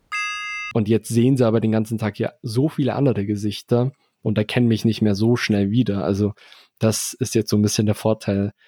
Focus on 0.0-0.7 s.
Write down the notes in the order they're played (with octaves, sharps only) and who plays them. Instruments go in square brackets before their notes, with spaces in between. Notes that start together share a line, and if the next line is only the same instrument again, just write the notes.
[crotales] D#6 G#6 C7 E7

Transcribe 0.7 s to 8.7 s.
Und jetzt sehen sie aber den ganzen Tag ja so viele andere Gesichter und erkennen mich nicht mehr so schnell wieder. Also das ist jetzt so ein bisschen der Vorteil